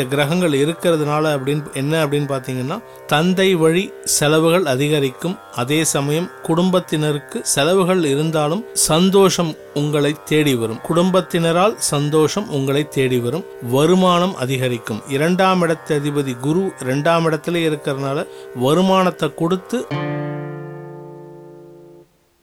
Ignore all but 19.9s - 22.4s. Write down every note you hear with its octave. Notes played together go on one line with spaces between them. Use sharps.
D3 F3